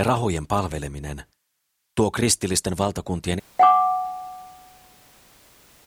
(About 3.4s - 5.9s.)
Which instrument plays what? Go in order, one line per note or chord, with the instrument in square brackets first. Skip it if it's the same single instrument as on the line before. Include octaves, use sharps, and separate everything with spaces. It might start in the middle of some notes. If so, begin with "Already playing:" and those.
[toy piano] F#5 G#5 D6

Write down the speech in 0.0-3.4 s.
rahojen palveleminen, tuo kristillisten valtakuntien